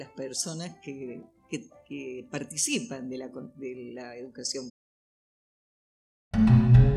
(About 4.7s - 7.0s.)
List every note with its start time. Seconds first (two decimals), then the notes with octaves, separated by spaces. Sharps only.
6.34 A3
6.47 B2
6.74 C#3 A#3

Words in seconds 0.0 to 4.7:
las personas que, participan de la, de la, educación